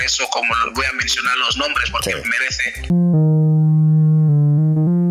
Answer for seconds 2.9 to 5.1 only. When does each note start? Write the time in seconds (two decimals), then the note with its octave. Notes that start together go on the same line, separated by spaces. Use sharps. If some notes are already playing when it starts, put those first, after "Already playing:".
Already playing: F3
3.13 D#3
4.28 D3
4.58 D#3
4.76 D#3
4.87 F3